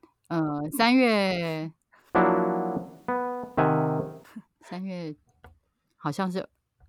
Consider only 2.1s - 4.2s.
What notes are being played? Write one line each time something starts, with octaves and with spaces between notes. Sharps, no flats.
F3 F#3 A#3 D4 E4 F#4
B3
C3 D#3 E5 F#5 G#5